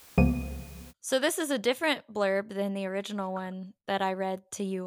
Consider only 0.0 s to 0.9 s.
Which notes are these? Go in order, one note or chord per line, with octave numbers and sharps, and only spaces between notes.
C#2 C#3 F3 A#3 B3 D#7